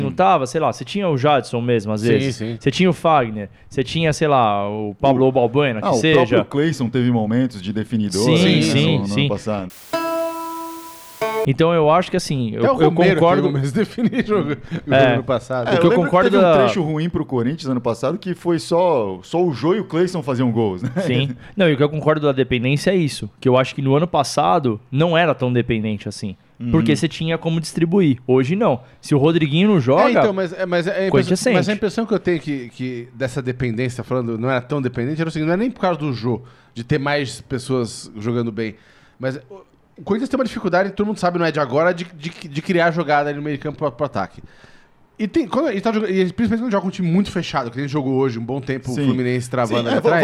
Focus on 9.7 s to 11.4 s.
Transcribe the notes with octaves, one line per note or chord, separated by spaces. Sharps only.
E4
A3